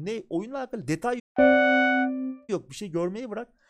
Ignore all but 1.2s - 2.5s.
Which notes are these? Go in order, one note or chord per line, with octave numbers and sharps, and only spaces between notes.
C4 D5 F#5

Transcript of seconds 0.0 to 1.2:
Ne oyunla alakalı detay